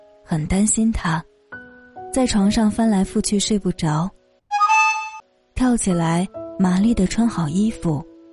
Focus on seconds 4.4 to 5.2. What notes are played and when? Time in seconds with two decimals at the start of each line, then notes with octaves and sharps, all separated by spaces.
4.51 G#5
4.60 D#6
4.68 A5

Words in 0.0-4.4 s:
很担心她，在床上翻来覆去睡不着，